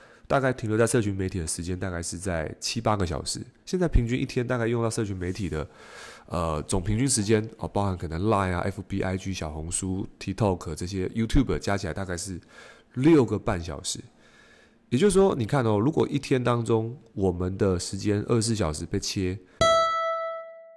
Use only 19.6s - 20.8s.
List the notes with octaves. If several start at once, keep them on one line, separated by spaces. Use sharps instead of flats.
E5